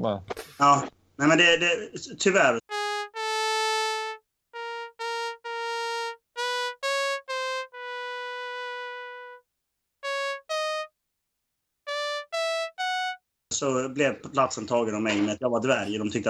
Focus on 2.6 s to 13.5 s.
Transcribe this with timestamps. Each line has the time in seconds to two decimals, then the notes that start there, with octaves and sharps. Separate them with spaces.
2.70 G#4
3.16 A4
4.54 A#4
5.00 A#4
5.46 A#4
6.37 B4
6.83 C#5
7.29 C5
7.75 B4
10.03 C#5
10.50 D#5
11.87 D5
12.33 E5
12.79 F#5